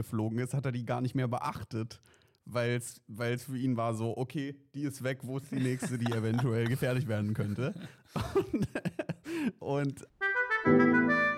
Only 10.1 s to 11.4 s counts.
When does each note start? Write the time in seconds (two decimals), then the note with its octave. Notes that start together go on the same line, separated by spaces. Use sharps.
10.22 G4
10.36 B4
10.51 A4
10.65 A2 E3 B3 E4 G4
10.79 E4
10.93 B4
11.09 D5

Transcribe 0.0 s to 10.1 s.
geflogen ist, hat er die gar nicht mehr beachtet. Weil es für ihn war so, okay, die ist weg, wo ist die nächste, die eventuell gefährlich werden könnte. Und, und